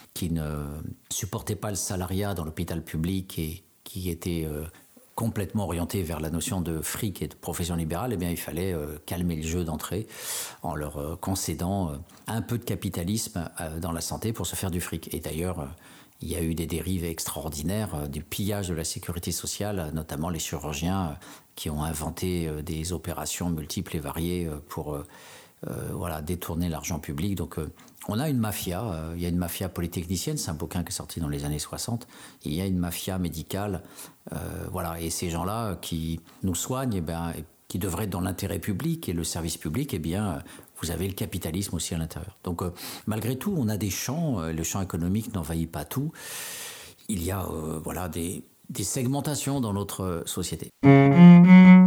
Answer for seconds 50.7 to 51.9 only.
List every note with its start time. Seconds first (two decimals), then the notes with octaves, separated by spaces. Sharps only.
50.84 C#3
51.14 F3
51.47 F#3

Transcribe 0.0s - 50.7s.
qui ne supportaient pas le salariat dans l'hôpital public et qui étaient euh, complètement orientés vers la notion de fric et de profession libérale, eh bien, il fallait calmer le jeu d'entrée en leur concédant un peu de capitalisme dans la santé pour se faire du fric. Et d'ailleurs, il y a eu des dérives extraordinaires du pillage de la sécurité sociale, notamment les chirurgiens qui ont inventé des opérations multiples et variées pour euh, voilà, détourner l'argent public. Donc euh, on a une mafia, euh, il y a une mafia polytechnicienne, c'est un bouquin qui est sorti dans les années 60, il y a une mafia médicale, voilà, et ces gens-là qui nous soignent, eh ben, qui devraient être dans l'intérêt public et le service public, eh bien, vous avez le capitalisme aussi à l'intérieur. Donc, malgré tout, on a des champs, le champ économique n'envahit pas tout. Il y a, voilà, des, des segmentations dans notre société.